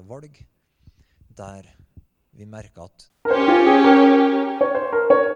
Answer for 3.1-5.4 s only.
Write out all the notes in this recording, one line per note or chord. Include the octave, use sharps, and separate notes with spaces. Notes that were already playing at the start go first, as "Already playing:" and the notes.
A#4
C#4 G4 C5 C#5
F4
G#4
A#4
C#5
C5
A#4
C#5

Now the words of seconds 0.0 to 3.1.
valg, der vi merker at